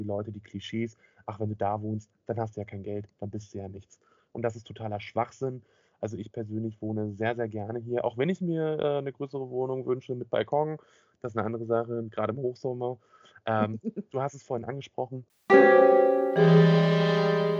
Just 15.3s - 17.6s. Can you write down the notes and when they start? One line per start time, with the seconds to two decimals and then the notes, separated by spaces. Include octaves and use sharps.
15.50 C#4 F#4 G4 B4 C5
16.36 E3 G3 G#3 G#4